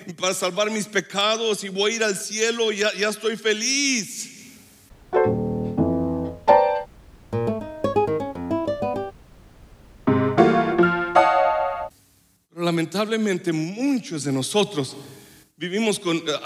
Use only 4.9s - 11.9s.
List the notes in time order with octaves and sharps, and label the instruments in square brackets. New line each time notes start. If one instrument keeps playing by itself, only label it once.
[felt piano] F#4 A4 C5
D#1
F2 E3
B4 C5 D5 G5 A5 A#5
[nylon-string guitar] A#2
A3
D#4
C#5
G#4
D#3
C#4
F2
E4
D5
B3
G4
[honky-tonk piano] G#2 C3
E3 G3 A3 A#3 F4 F#4
F3 F6
C#5 D#5 F5 F#5 A5 D#6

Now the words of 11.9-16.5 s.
Pero lamentablemente muchos de nosotros vivimos con, eh,